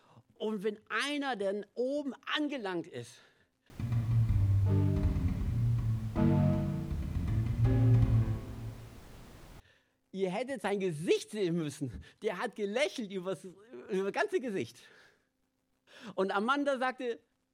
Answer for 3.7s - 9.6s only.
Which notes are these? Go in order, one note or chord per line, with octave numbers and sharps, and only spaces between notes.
A#2
A#2
A2
G2
D3 G3 D4 G4
G2
F2
F2
G2
A#2
A2
G2 D3 G3 A#3 E4
F2
E2
F2
F2
A2
A#2
A#2 C4 G4 C5
G2
A2